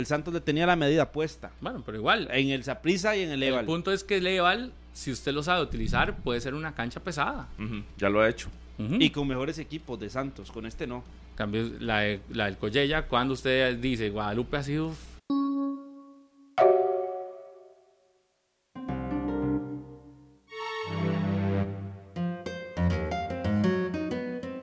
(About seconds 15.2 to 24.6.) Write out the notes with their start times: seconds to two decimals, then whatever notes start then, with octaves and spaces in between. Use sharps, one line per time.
15.30 C#4
16.58 F#4 G4 C#5 D#5 E5 F#5
18.75 C4
18.88 C2
19.11 D4
19.28 A#4
19.42 C3
20.46 A4 A#5 C#6
20.82 G2 E3
21.19 G2
22.16 F3
22.46 C5
22.77 F2
22.90 D#2
23.11 F5
23.30 C4
23.44 G#2
23.64 F#3
23.94 D#4
24.11 B3
24.43 C4